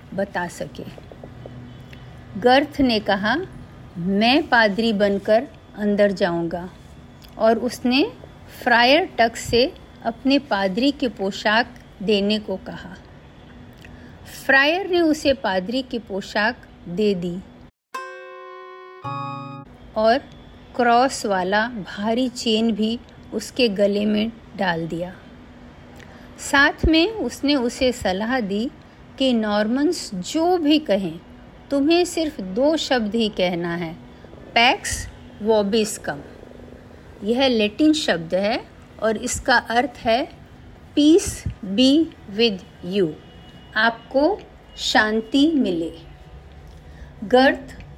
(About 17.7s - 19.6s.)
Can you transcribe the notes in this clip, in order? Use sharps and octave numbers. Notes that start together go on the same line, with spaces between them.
F#4 C5
B2 D3 C#4 D#6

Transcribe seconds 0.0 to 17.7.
बता सके। गर्थ ने कहा, मैं पादरी बनकर अंदर जाऊँगा। और उसने फ्रायर टक से अपने पादरी की पोशाक देने को कहा। फ्रायर ने उसे पादरी की पोशाक दे दी